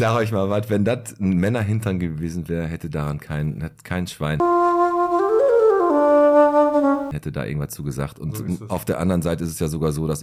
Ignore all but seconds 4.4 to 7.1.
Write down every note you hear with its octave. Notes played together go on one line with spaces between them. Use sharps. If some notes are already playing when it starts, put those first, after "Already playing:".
Already playing: F4
F4
G4
A4
C#5
A#4
A4
G4
F4
D4
D4
C#4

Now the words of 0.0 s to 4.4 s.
sag euch mal was, wenn das ein Männerhintern gewesen wäre, hätte daran kein, kein Schwein